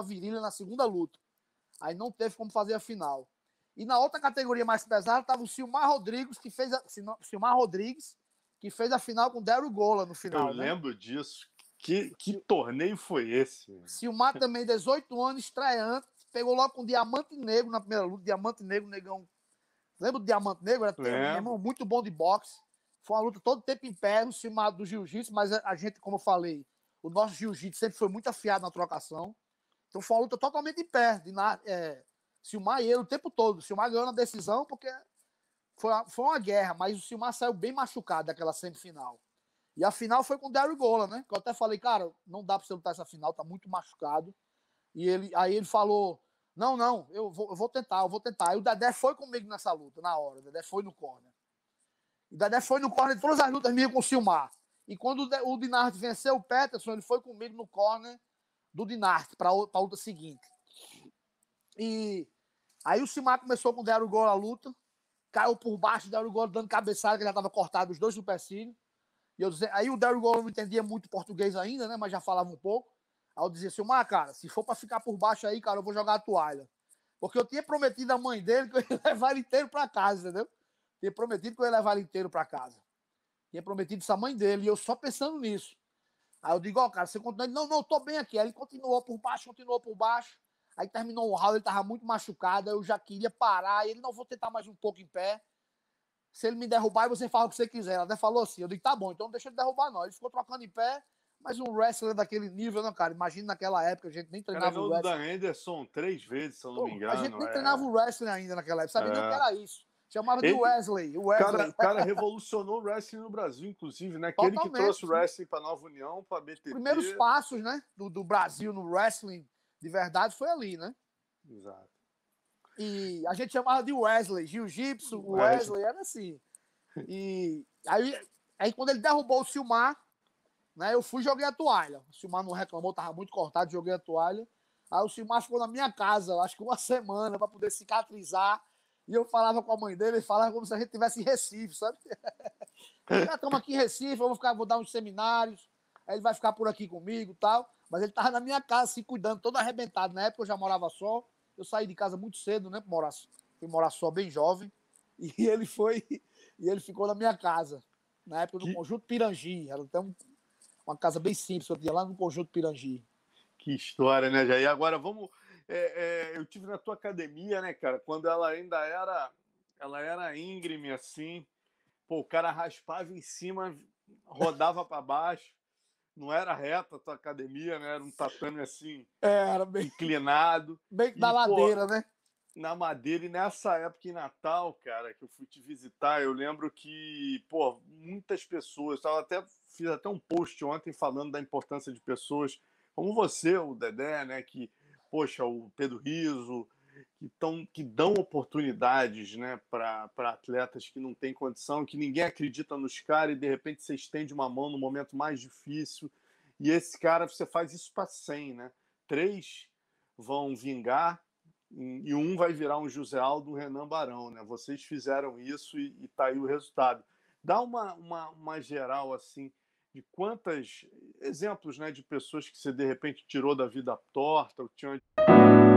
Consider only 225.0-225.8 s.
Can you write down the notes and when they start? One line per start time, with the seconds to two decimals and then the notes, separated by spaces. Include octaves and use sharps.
225.18 D#5
225.27 A2 F#3 B3 D4 E5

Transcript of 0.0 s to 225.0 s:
a virilha na segunda luta. Aí não teve como fazer a final. E na outra categoria mais pesada estava o Silmar Rodrigues, que fez a, Silmar Rodrigues, que fez a final com o Daryl Gola no final. Eu né? lembro disso. Que, que torneio foi esse? Silmar também, 18 anos, estreante, pegou logo com um diamante negro na primeira luta. Diamante negro, negão. Lembra do diamante negro? Era irmão muito bom de boxe. Foi uma luta todo tempo em pé, no cima do jiu-jitsu, mas a gente, como eu falei, o nosso jiu-jitsu sempre foi muito afiado na trocação. Então foi uma luta totalmente em pé. De, é, Silmar e ele o tempo todo. Silmar ganhou na decisão porque foi, foi uma guerra, mas o Silmar saiu bem machucado daquela semifinal. E a final foi com o Derry Gola, né? Que eu até falei, cara, não dá pra você lutar essa final, tá muito machucado. E ele, aí ele falou: Não, não, eu vou, eu vou tentar, eu vou tentar. E o Dedé foi comigo nessa luta, na hora. O Dedé foi no corner. O Dedé foi no corner de todas as lutas minhas com o Silmar. E quando o, Dinarte venceu o Peterson, ele foi comigo no corner do Dinarte para a luta seguinte. E aí o Silmar começou com o Derry Gola a luta. Caiu por baixo, o Gola dando cabeçada, que já estava cortado os dois supercílios. E eu dizia, aí o Daryl Gold não entendia muito português ainda, né? Mas já falava um pouco. Aí eu dizia mas cara, se for para ficar por baixo aí, cara, eu vou jogar a toalha. Porque eu tinha prometido à mãe dele que eu ia levar ele inteiro para casa, entendeu? Tinha prometido que eu ia levar ele inteiro para casa. Tinha prometido isso à mãe dele, e eu só pensando nisso. Aí eu digo, ó, oh, cara, você continua. Ele, não, não, eu tô bem aqui. Aí ele continuou por baixo, continuou por baixo. Aí terminou o round, ele tava muito machucado, eu já queria parar. E ele, não, vou tentar mais um pouco em pé se ele me derrubar, você fala o que você quiser. Ela até falou assim. Eu digo, tá bom, então deixa ele derrubar nós. Ele ficou trocando em pé, mas um wrestler daquele nível, não, cara. Imagina naquela época, a gente nem treinava cara, o wrestling. da Anderson três vezes, se eu não Pô, me engano. A gente nem é... treinava o wrestling ainda naquela época, sabia é. nem o que era isso. Chamava ele... de Wesley. O Wesley. Cara, cara revolucionou o wrestling no Brasil, inclusive, né? Aquele que trouxe o wrestling para Nova União, para BTT. Os primeiros passos, né, do, do Brasil no wrestling de verdade foi ali, né? Exato. E a gente chamava de Wesley, Jiu-Jitsu, Wesley, era assim. E aí, aí quando ele derrubou o Silmar, né, eu fui e joguei a toalha. O Silmar não reclamou, tava muito cortado, joguei a toalha. Aí o Silmar ficou na minha casa, acho que uma semana, para poder cicatrizar. E eu falava com a mãe dele, ele falava como se a gente tivesse em Recife, sabe? Estamos aqui em Recife, eu vou ficar, vou dar uns seminários, aí ele vai ficar por aqui comigo e tal. Mas ele tava na minha casa, se cuidando, todo arrebentado. Na época eu já morava só. Eu saí de casa muito cedo, né? Morar, fui morar só bem jovem. E ele foi e ele ficou na minha casa, na época do que... Conjunto Pirangi. Era até um, uma casa bem simples, eu tinha lá no Conjunto Pirangi. Que história, né, Jair? Agora vamos. É, é, eu tive na tua academia, né, cara, quando ela ainda era. Ela era íngreme assim. Pô, o cara raspava em cima, rodava para baixo. Não era reta a tua academia, né? Era um tatame assim. É, era bem. Inclinado. Bem da ladeira, né? na Madeira e nessa época em Natal, cara, que eu fui te visitar, eu lembro que, pô, muitas pessoas, eu até fiz até um post ontem falando da importância de pessoas como você, o Dedé, né, que, poxa, o Pedro Riso, que, tão, que dão oportunidades, né, para atletas que não têm condição, que ninguém acredita nos caras e de repente você estende uma mão no momento mais difícil E esse cara, você faz isso para 100, né? Três vão vingar e um vai virar um José Aldo, um Renan Barão, né? Vocês fizeram isso e, e tá aí o resultado. Dá uma, uma, uma geral, assim, de quantos exemplos né, de pessoas que você de repente tirou da vida torta, ou tinha uma